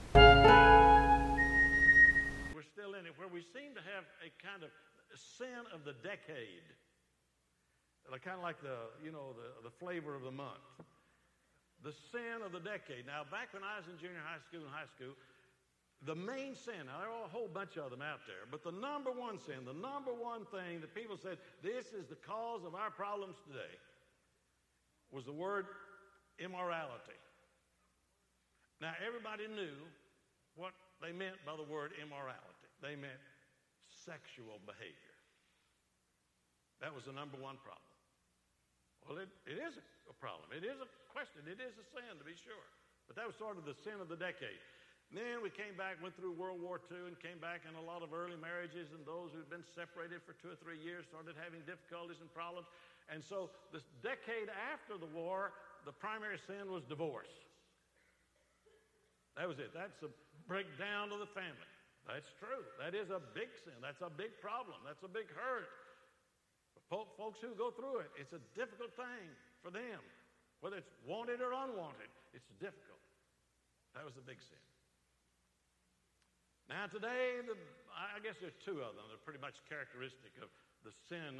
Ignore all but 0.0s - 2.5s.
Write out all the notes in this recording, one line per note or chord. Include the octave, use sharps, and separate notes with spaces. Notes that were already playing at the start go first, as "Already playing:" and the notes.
A1 C#3 F5
A4 B4 G#5
A#6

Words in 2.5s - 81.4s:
we're still in it, where we seem to have a kind of sin of the decade. Like, kind of like the, you know, the, the flavor of the month. The sin of the decade. Now, back when I was in junior high school and high school, the main sin, now there are a whole bunch of them out there, but the number one sin, the number one thing that people said, this is the cause of our problems today, was the word immorality. Now, everybody knew what they meant by the word immorality. They meant sexual behavior. That was the number one problem. Well, it, it is a problem. It is a question. It is a sin, to be sure. But that was sort of the sin of the decade. Then we came back, went through World War II, and came back, and a lot of early marriages and those who'd been separated for two or three years started having difficulties and problems. And so, this decade after the war, the primary sin was divorce. That was it. That's a breakdown of the family. That's true. That is a big sin. That's a big problem. That's a big hurt. For folks who go through it, it's a difficult thing for them. Whether it's wanted or unwanted, it's difficult. That was the big sin. Now, today, the, I guess there's two of them that are pretty much characteristic of the sin